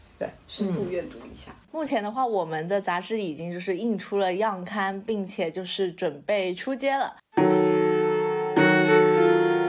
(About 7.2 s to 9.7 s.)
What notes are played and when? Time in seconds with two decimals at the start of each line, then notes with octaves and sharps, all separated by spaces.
7.37 D#3 F#3 A4
8.57 D#3 F#3 F#4
8.86 A4
9.16 F4